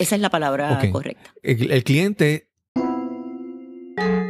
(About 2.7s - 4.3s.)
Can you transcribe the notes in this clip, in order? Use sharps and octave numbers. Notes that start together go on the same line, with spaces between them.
B3 C4 E4 F4
F#3 G#4 A4